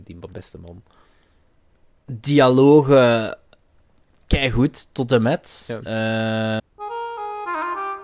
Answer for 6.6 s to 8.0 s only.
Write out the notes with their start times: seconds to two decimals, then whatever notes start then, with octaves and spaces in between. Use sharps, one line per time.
6.79 G#4
6.89 A#4
7.18 G#4
7.47 F4
7.55 D#4
7.62 F4
7.75 G4